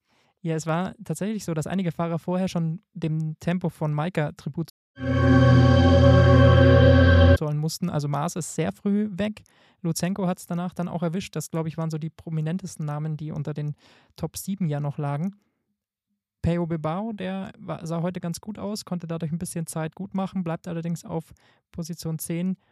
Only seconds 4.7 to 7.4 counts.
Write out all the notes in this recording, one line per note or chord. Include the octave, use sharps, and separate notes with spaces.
F2 B2 C4 C#5 G6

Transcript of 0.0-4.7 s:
Ja, es war tatsächlich so, dass einige Fahrer vorher schon dem Tempo von Maika Tribut